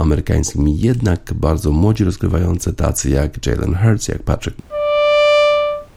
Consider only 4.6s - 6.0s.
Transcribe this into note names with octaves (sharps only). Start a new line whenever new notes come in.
D5